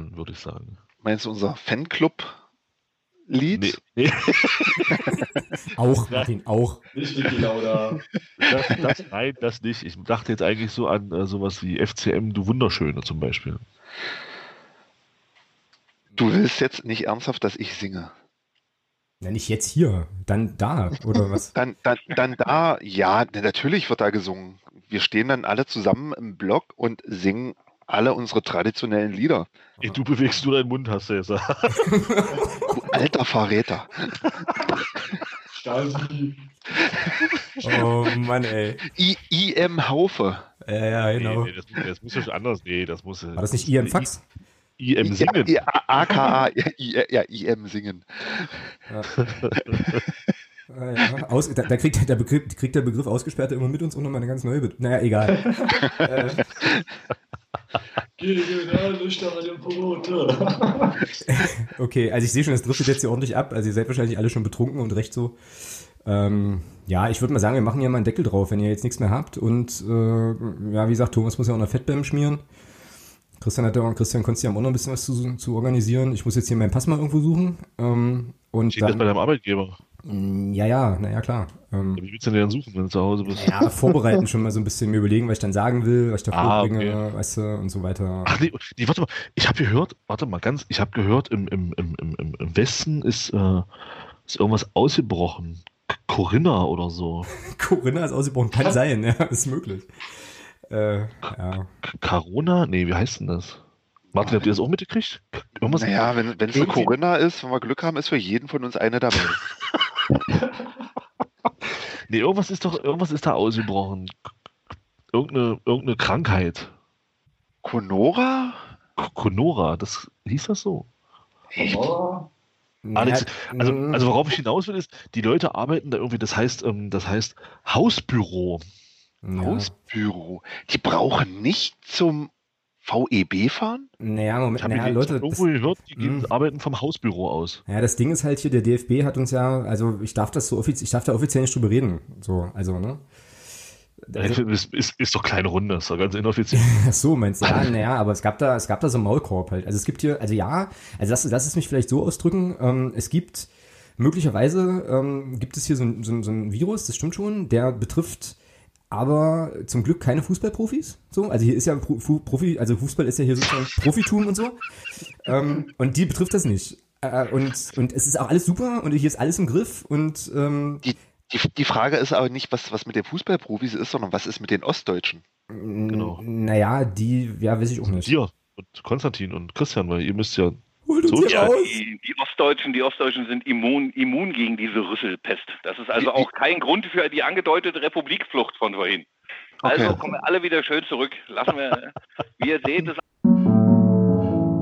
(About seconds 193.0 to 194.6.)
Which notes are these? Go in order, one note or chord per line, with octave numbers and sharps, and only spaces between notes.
F#3
A2
F#3
A3
F#2
E3